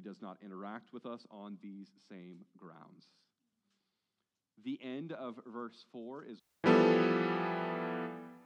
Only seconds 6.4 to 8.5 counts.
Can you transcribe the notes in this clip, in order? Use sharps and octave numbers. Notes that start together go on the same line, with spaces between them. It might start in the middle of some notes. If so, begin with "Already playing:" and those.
E3 F3 G3 B3 A4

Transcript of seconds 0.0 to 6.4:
does not interact with us on these same grounds. The end of verse 4 is